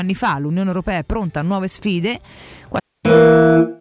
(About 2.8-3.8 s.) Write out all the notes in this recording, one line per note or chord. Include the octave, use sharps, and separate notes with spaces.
E3 A#3